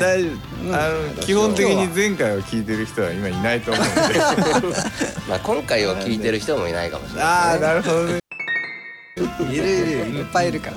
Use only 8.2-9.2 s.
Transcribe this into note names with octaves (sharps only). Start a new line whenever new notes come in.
E7
C#7
A#6
C#7
C7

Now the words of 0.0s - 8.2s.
大丈夫。あの基本的に前回を聞いてる人は今いないと思うんで。まあ今回を聞いてる人もいないかもしれないああなるほどね。